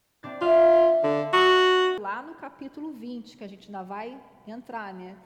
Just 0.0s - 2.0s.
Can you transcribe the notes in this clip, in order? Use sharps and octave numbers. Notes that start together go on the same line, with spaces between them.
C4 D4 A6
F4 E5 F5 F6
D3
F#4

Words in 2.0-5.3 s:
lá no capítulo 20, que a gente ainda vai entrar, né?